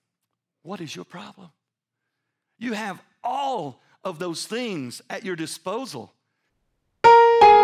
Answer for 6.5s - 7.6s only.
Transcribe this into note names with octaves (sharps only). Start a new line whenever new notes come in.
A#4 A#5
G#4 G#5